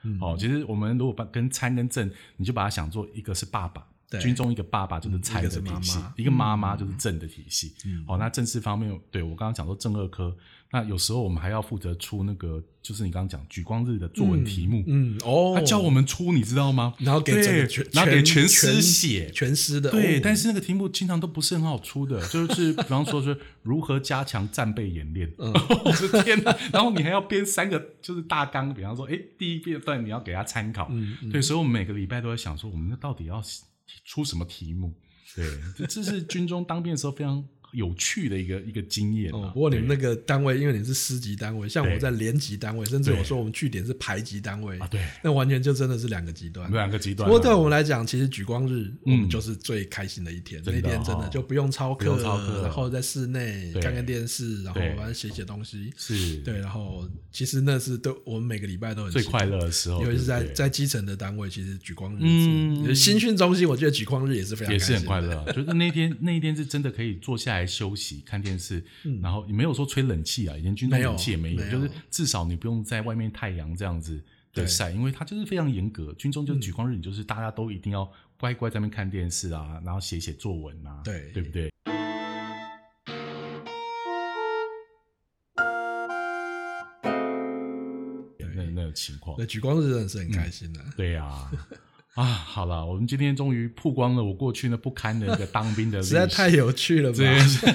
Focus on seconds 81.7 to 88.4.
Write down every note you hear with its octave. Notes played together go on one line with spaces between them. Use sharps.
A2 E3 A3 D#4 E5 A5
D2 A#3
A#4
F4
A4
A#3 F4 F5 F6
F5 G5 C6
C#3 A3 C4 F#4 D#5 F5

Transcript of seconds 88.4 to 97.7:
对那那种情况那，举光日真的是很开心的。对呀、啊。好了，我们今天终于曝光了我过去那不堪的一个当兵的 实在太有趣了吧？